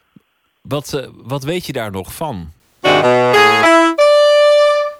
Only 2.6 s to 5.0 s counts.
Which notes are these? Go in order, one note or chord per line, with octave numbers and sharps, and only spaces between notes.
G#2 C3 D#3 D4 F#4
B2
A2 A#3 G#4
E4
D5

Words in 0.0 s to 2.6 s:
Wat, uh, wat weet je daar nog van?